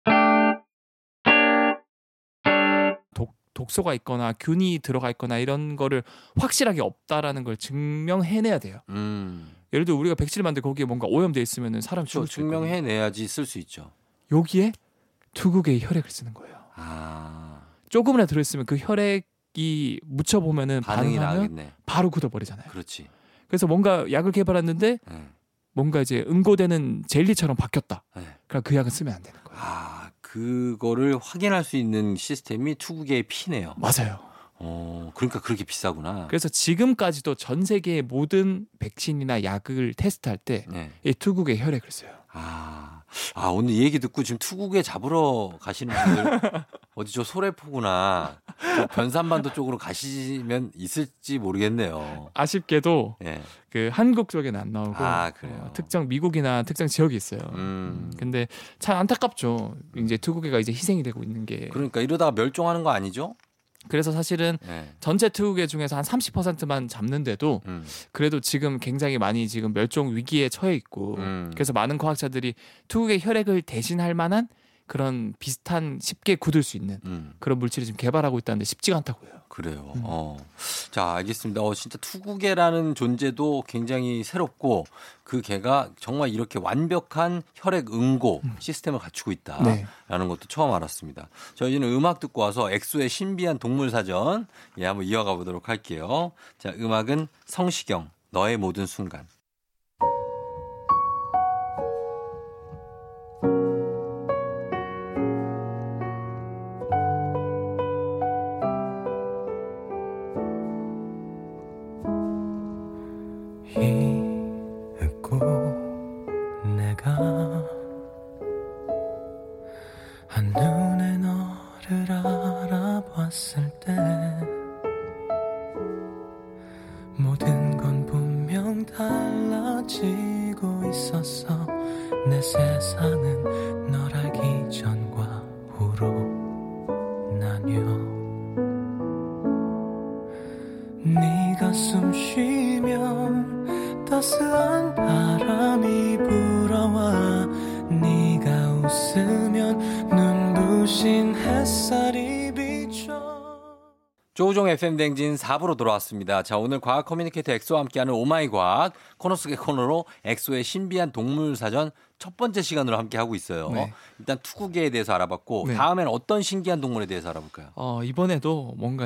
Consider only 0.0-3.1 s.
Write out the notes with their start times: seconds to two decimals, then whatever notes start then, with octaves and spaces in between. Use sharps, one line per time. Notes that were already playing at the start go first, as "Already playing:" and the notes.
0.07 A3 D4 G4
1.26 A#3 D4 G4 C#5
2.46 G3 D4 A4 C#5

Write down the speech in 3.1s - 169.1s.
독, 독소가 있거나 균이 들어가 있거나 이런 거를 확실하게 없다라는 걸 증명해내야 돼요. 음. 예를 들어 우리가 백신을 만들 때 거기에 뭔가 오염돼 있으면 사람 저 죽을 수. 증명해내야지 쓸수 있죠. 여기에 투국의 혈액을 쓰는 거예요. 아. 조금이나 들어있으면 그 혈액이 묻혀보면은 반응이 나겠네. 바로 굳어버리잖아요. 그렇지. 그래서 뭔가 약을 개발했는데 네. 뭔가 이제 응고되는 젤리처럼 바뀌었다. 네. 그럼 그 약은 쓰면 안 되는 거예요. 아, 그거를 확인할 수 있는 시스템이 투국의 피네요. 맞아요. 어, 그러니까 그렇게 비싸구나. 그래서 지금까지도 전 세계의 모든 백신이나 약을 테스트할 때이 네. 투국의 혈액을 써요. 아, 아, 오늘 이 얘기 듣고 지금 투국에 잡으러 가시는 분들 어디 저 소래포구나 저 변산반도 쪽으로 가시면 있을지 모르겠네요. 아쉽게도 예. 그 한국 쪽에는 안 나오고 아, 그래요? 어, 특정 미국이나 특정 지역이 있어요. 음. 근데 참 안타깝죠. 이제 투국이가 이제 희생이 되고 있는 게 그러니까 이러다가 멸종하는 거 아니죠? 그래서 사실은 예. 전체 투국의 중에서 한 30%만 잡는데도 음. 그래도 지금 굉장히 많이 지금 멸종 위기에 처해 있고 음. 그래서 많은 과학자들이 투국의 혈액을 대신할 만한 그런 비슷한 쉽게 굳을 수 있는 음. 그런 물질을 지금 개발하고 있다는데 쉽지가 않다고요. 그래요. 음. 어. 자, 알겠습니다. 어, 진짜 투구개라는 존재도 굉장히 새롭고 그 개가 정말 이렇게 완벽한 혈액 응고 시스템을 갖추고 있다라는 네. 것도 처음 알았습니다. 저희는 음악 듣고 와서 엑소의 신비한 동물 사전 예, 한번 이어가 보도록 할게요. 자, 음악은 성시경 너의 모든 순간. FM 대행진 4부로 돌아왔습니다. 자, 오늘 과학 커뮤니케이터 엑소와 함께하는 Oh My 과학 코너 속의 코너로 엑소의 신비한 동물 사전 첫 번째 시간으로 함께 하고 있어요. 네. 일단 투구게에 대해서 알아봤고 네. 다음엔 어떤 신기한 동물에 대해서 알아볼까요? 어, 이번에도 뭔가